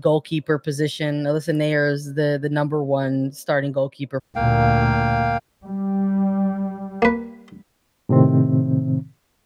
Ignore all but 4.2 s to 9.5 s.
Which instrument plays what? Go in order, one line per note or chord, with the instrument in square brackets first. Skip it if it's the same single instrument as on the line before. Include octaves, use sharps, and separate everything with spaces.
[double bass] D2 A#2 [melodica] A#3 F5 G5
[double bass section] G3
[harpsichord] A#3 B4
[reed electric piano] A2 C3 D#3 C4